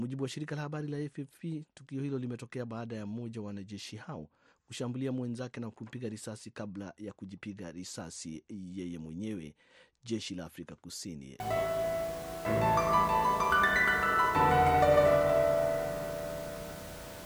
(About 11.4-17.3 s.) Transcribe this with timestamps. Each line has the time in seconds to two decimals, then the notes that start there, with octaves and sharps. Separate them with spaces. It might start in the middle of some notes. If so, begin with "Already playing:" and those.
Already playing: A1 A2 E3 F#5
11.50 E5
12.45 A1 A2 E3 E5
12.61 A5
12.77 D6
12.93 B5
13.09 A5
13.24 B5
13.40 D6
13.52 F#6
13.63 A6
13.76 B6
13.88 F#6
14.03 E6
14.19 B5
14.35 F#1 E2 D3 A5
14.51 F#5
14.66 F#5
14.82 D5
14.97 D5
15.05 E5
15.29 E5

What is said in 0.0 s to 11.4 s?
mujibu wa shirika la habari la AFP, tukio hilo limetokea baada ya mmoja wa wanajeshi hao kushambulia mwenzake na kumpiga risasi kabla ya kujipiga risasi yeye mwenyewe, jeshi la Afrika Kusini